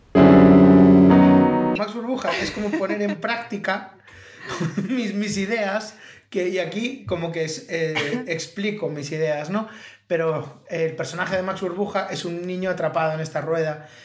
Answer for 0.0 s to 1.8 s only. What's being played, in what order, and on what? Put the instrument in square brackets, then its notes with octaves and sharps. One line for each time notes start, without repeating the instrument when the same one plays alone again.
[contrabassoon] F#2 [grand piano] D3 G3 C4 E4 G#4
[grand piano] D#3 F#3 B3 D#4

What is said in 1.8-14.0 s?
Max Burbuja es como poner en práctica mis, mis ideas, que, y aquí como que es, eh, explico mis ideas, ¿no? Pero el personaje de Max Burbuja es un niño atrapado en esta rueda,